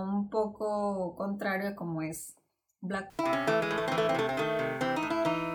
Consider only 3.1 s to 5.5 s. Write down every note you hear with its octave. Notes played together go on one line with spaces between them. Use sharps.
E4
C3
C#4
E3 A3
G#3
A2
A3
E3 C4
A3
C4
C3 A3
C4
D#3 A3
C3
E3 C4
D#4
A2
E4
E3 D#4